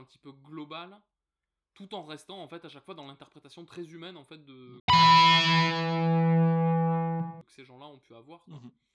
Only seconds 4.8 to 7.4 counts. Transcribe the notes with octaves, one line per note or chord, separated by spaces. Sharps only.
E3 B5